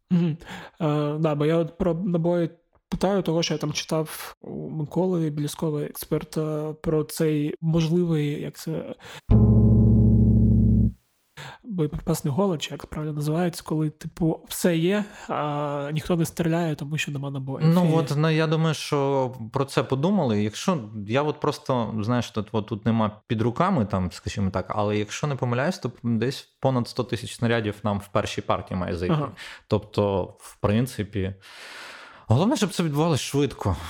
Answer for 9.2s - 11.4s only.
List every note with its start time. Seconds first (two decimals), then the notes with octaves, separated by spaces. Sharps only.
9.31 B1 A2 G#3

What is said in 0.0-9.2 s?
Угу. Е, да, бо я от про набої Питаю того, що я там читав у Миколи Біліскового експерта про цей можливий, як це